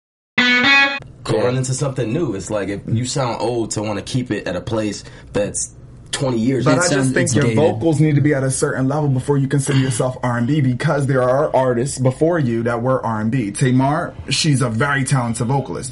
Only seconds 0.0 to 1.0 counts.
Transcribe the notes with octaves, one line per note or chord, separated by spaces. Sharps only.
B3
C#4